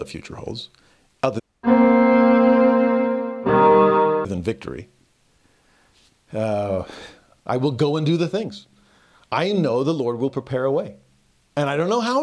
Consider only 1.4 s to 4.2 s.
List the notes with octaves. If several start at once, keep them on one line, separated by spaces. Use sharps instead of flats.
A#3 C4
D#3 G3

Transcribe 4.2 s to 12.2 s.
than victory. Uh, I will go and do the things. I know the Lord will prepare a way. And I don't know how